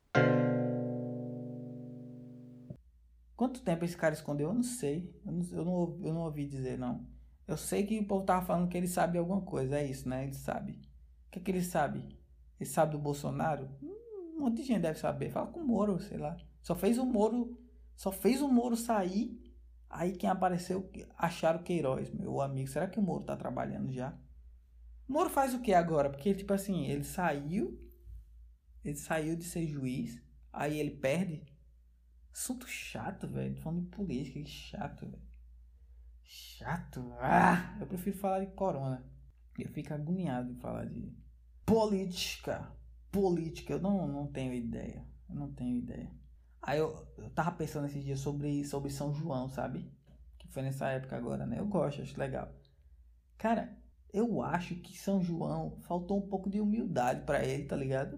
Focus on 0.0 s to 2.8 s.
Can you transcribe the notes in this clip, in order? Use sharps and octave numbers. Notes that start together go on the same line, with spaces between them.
B2 D3 C5 F5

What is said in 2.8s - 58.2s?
Quanto tempo esse cara escondeu? Eu não sei. Eu não, eu não, eu não ouvi dizer, não. Eu sei que o povo tava falando que ele sabe alguma coisa. É isso, né? Ele sabe. O que, é que ele sabe? Ele sabe do Bolsonaro? Um monte de gente deve saber. Fala com o Moro, sei lá. Só fez o Moro. Só fez o Moro sair. Aí quem apareceu acharam Queiroz, meu amigo. Será que o Moro tá trabalhando já? O Moro faz o que agora? Porque, tipo assim, ele saiu. Ele saiu de ser juiz. Aí ele perde. Assunto chato, velho. Falando de política, que chato, velho. Chato. Ah! Eu prefiro falar de corona. Eu fico agoniado em falar de política. Política. Eu não, não tenho ideia. Eu não tenho ideia. Aí eu, eu tava pensando esses dias sobre, sobre São João, sabe? Que foi nessa época agora, né? Eu gosto, acho legal. Cara, eu acho que São João faltou um pouco de humildade para ele, tá ligado?